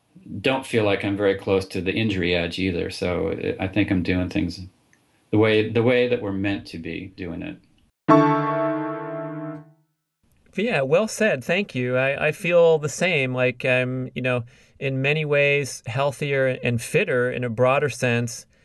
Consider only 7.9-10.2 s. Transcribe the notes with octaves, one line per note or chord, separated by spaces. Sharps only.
D3 D#3 E4 A5 C#6